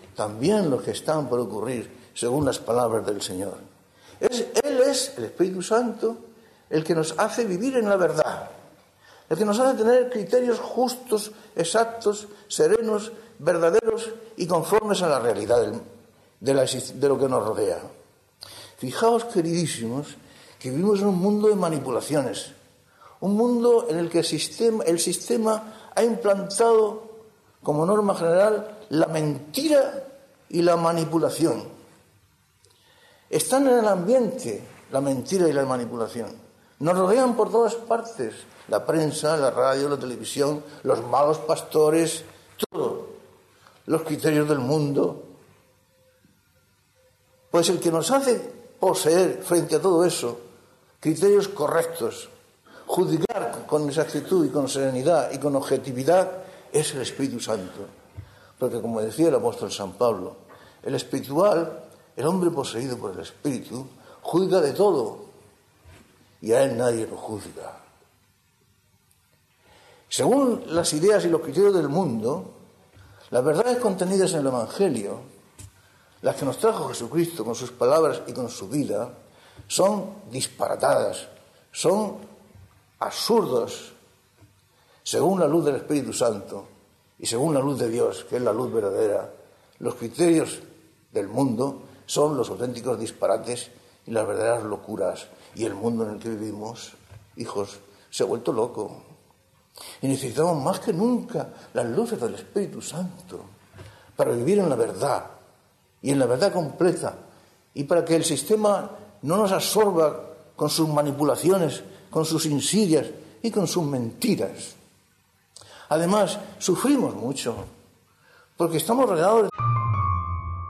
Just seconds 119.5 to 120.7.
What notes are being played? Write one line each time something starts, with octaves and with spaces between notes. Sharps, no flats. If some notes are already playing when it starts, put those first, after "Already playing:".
Already playing: D#6
A#2 D6
A2 C6
G#2
G2 C#6
F#2
F2
F2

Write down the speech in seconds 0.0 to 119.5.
también los que están por ocurrir, según las palabras del Señor. él es, el Espíritu Santo, el que nos hace vivir en la verdad, el que nos hace tener criterios justos, exactos, serenos, verdaderos y conformes a la realidad de, de lo que nos rodea. Fijaos, queridísimos, que vivimos en un mundo de manipulaciones, un mundo en el que el sistema, el sistema ha implantado como norma general la mentira y la manipulación. Están en el ambiente la mentira y la manipulación. Nos rodean por todas partes, la prensa, la radio, la televisión, los malos pastores, todo, los criterios del mundo. Pues el que nos hace poseer frente a todo eso criterios correctos, juzgar con exactitud y con serenidad y con objetividad, es el Espíritu Santo. Porque como decía el apóstol San Pablo, el espiritual, el hombre poseído por el Espíritu, juzga de todo y a él nadie lo juzga. Según las ideas y los criterios del mundo, las verdades contenidas en el Evangelio, las que nos trajo Jesucristo con sus palabras y con su vida, son disparatadas, son absurdas, según la luz del Espíritu Santo y según la luz de Dios, que es la luz verdadera. Los criterios del mundo son los auténticos disparates y las verdaderas locuras. Y el mundo en el que vivimos, hijos, se ha vuelto loco. Y necesitamos más que nunca las luces del Espíritu Santo para vivir en la verdad y en la verdad completa y para que el sistema no nos absorba con sus manipulaciones, con sus insidias y con sus mentiras. Además, sufrimos mucho porque estamos rodeados